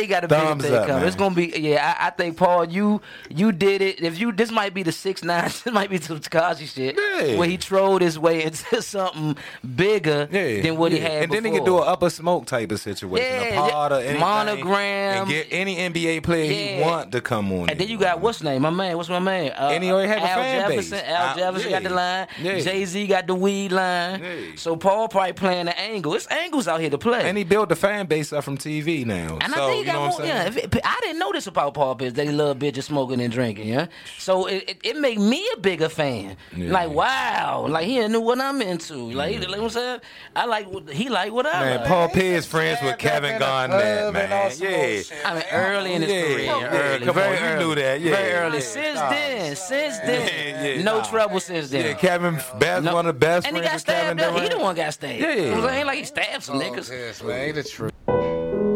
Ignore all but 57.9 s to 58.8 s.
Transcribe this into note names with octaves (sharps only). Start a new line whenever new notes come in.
E2 B4
G#3